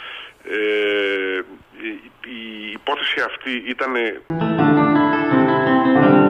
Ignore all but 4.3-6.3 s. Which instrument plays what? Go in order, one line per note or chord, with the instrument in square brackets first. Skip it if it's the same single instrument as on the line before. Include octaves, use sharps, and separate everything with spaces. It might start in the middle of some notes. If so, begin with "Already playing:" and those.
Already playing: [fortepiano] E3
[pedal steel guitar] A3
[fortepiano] D3 [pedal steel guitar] A3
[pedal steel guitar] D4
E4
A4
[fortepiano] C3 [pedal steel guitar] C4
[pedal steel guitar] E4
C4
C4
[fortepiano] D3
[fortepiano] C3 [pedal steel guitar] G3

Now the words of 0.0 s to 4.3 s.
Ε, η, η υπόθεση αυτή ήταν